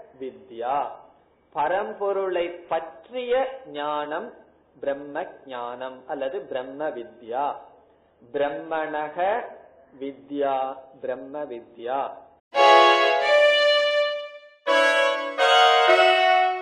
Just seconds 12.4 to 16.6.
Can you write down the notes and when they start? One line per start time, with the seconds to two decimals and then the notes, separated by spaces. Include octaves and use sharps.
12.54 F4 G#4 B4 C#5 E5
13.21 D5
14.67 D4 E4 B4 C#5
15.39 A#4 C5 C#5 D#5 F5 F#5
15.88 F#4 E5